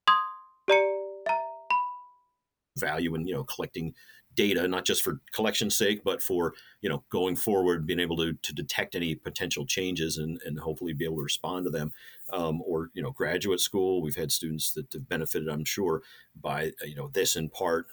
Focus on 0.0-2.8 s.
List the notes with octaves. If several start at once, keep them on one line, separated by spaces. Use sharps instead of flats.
C6 D#6 G#6
G4 D5 A#5 C#7
E5 A#5
B5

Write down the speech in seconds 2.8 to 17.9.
value in you know collecting data, not just for collection's sake, but for you know going forward, being able to, to detect any potential changes and, and hopefully be able to respond to them. Um, or you know, graduate school, we've had students that have benefited, I'm sure, by you know this in part